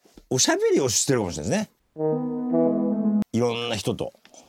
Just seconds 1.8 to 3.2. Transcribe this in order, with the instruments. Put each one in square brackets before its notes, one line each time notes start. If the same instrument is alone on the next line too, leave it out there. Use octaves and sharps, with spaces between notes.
[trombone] D#3
[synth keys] B3
B3
B3
[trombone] E3 [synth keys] B3
[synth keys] G#3
B3
A3
G#3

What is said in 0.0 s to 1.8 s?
おしゃべりをしてるかもしれないですね。